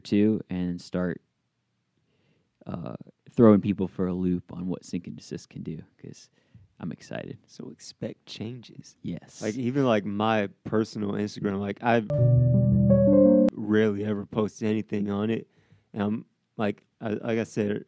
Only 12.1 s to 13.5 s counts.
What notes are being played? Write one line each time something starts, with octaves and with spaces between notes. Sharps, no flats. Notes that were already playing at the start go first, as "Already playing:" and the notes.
Already playing: D3 D5
B2
E2
G3
E2
G3 C#5
D4
C5
A#3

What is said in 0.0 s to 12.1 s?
two and start uh, throwing people for a loop on what sync and desist can do because I'm excited. So expect changes. Yes. Like even like my personal Instagram, like I've